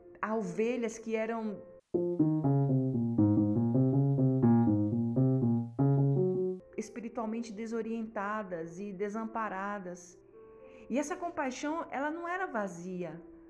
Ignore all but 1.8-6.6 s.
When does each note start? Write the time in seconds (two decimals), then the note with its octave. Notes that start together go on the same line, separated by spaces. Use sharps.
1.94 F3
2.19 D#3
2.44 C#3
2.69 C3
2.94 A#2
3.18 G#2
3.37 G#2
3.55 A#2
3.74 C3
3.93 C#3
4.18 C3
4.43 A#2
4.67 G#2
4.92 A#2
5.16 C3
5.42 A#2
5.79 C#3
5.97 C#3
6.16 F#3
6.35 F#3